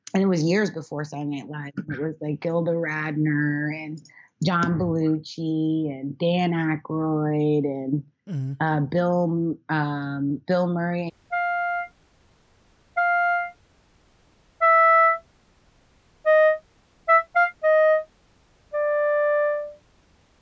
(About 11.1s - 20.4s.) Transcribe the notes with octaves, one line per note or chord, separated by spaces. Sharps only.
F5
F5
E5
D#5
E5
F5
D#5
D5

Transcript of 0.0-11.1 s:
And it was years before Saturday Night Live. It was like Gilda Radner and John Belushi and Dan Aykroyd and mm-hmm. uh, Bill um, Bill Murray.